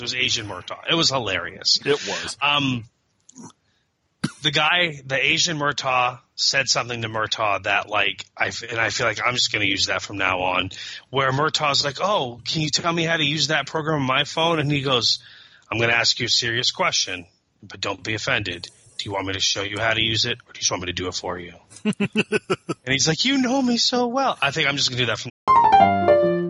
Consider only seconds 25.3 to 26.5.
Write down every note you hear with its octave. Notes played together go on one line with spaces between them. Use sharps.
C6
A#5
A5
G5
G2 F5
F4
D5
F3